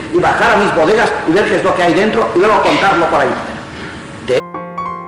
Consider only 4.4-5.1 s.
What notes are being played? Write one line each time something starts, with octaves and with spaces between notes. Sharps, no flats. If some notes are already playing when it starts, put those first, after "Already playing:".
Already playing: F3 C6
F3 C#6
C#6
C6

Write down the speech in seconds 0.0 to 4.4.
y bajar a mis bodegas y ver qué es lo que hay dentro y luego contarlo por ahí? De